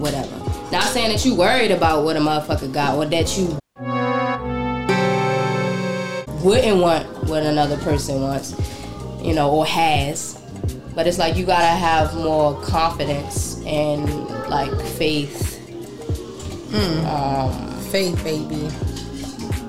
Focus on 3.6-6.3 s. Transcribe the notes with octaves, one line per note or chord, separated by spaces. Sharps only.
B2 B3 C4 C#5
C2 B3 A4
B2 D3 F#3 G4 C5 C#7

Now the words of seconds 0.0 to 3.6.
whatever. Not saying that you worried about what a motherfucker got or that you